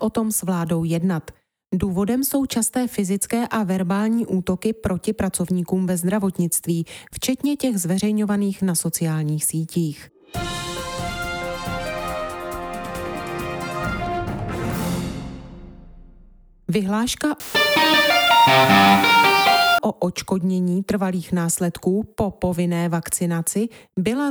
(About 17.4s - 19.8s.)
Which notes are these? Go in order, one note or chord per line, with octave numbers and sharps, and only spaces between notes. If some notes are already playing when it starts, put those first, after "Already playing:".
D5
D#4
D5
F5
A#5
C3
G2
A#4
G4
F5